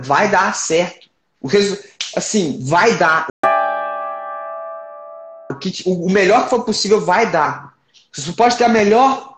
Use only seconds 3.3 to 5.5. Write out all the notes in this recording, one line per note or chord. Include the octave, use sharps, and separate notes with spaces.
D5 E5 G5 G#5